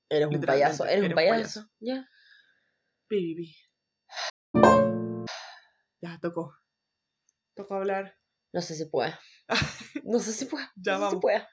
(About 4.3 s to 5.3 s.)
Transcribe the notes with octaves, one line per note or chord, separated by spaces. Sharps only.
A#2 F3 A3 D5
C5
C#5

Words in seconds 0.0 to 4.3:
Eres un payaso, eres un eres un payaso. Ya. Baby.